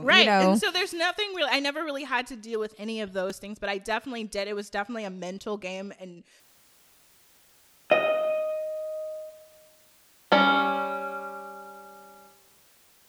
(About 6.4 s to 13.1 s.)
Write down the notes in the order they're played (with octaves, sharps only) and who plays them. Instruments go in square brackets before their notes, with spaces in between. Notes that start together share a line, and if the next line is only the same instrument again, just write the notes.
[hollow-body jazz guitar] D#5
[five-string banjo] G3 C#4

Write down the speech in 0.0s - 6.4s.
Right. You know? And so there's nothing really I never really had to deal with any of those things, but I definitely did. It was definitely a mental game and